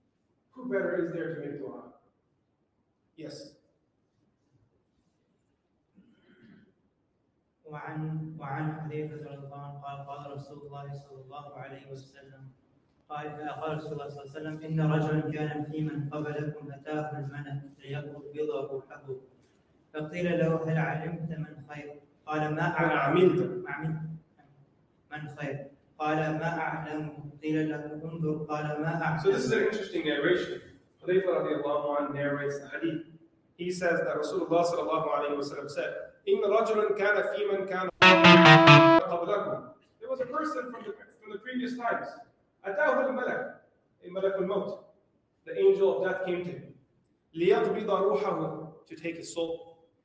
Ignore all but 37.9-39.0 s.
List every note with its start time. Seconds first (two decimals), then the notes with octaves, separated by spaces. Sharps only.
38.02 F#3 E4
38.25 F3
38.46 D#3
38.68 D3